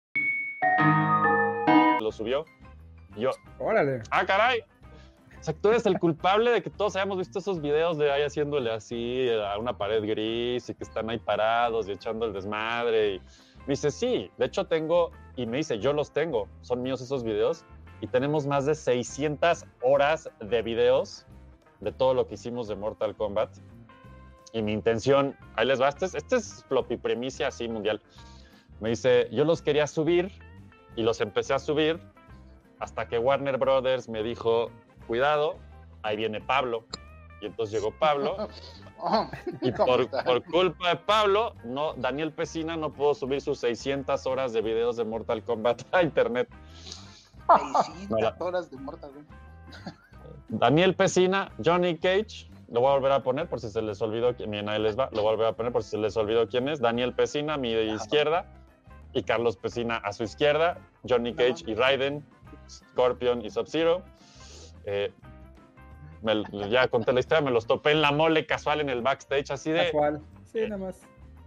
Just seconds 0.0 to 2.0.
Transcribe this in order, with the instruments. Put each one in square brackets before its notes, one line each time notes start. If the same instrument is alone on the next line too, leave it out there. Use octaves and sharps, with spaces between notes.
[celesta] C#7
[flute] E5 [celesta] F#5 A#6
[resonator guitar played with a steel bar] G#2 D#3 [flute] D#6
[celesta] A#4 A6 [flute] G#5
[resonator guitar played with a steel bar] B3 D#4 [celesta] F#5 [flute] B5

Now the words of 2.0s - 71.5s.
los subió. Y yo, Órale. ah, caray. O sea, tú eres el culpable de que todos hayamos visto esos videos de ahí haciéndole así a una pared gris y que están ahí parados y echando el desmadre. Y me dice, sí, de hecho tengo, y me dice, yo los tengo, son míos esos videos. Y tenemos más de 600 horas de videos de todo lo que hicimos de Mortal Kombat. Y mi intención, ahí les va, este es, este es floppy premicia así mundial. Me dice, yo los quería subir y los empecé a subir hasta que Warner Brothers me dijo, cuidado, ahí viene Pablo. Y entonces llegó Pablo Oh, y ¿cómo por, culpa de Pablo, no, Daniel Pesina no pudo subir sus 600 horas de videos de Mortal Kombat a internet. 600 Mira. horas de Mortal Kombat. Daniel Pesina, Johnny Cage, lo voy a volver a poner por si se les olvidó, quién- les va, lo voy a volver a poner por si se les olvidó quién es, Daniel Pesina, mi izquierda, y Carlos Pesina a su izquierda, Johnny Cage y Raiden, Scorpion y Sub-Zero. Eh, me- ya conté la historia, me los topé en la mole casual en el backstage, así de... Casual. Sí, nada más.